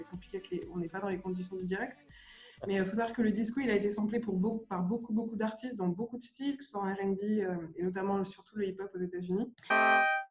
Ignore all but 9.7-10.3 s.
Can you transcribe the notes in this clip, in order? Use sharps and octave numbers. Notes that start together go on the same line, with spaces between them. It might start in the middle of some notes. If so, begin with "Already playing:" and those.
Already playing: A3 C4 G4 D#5 G5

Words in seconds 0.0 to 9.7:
compliqué. les- on n'est pas dans les conditions du direct. Mais il faut savoir que le disco, il a été samplé par beaucoup, beaucoup d'artistes dans beaucoup de styles, que ce soit en RB et notamment surtout le hip-hop aux États-Unis.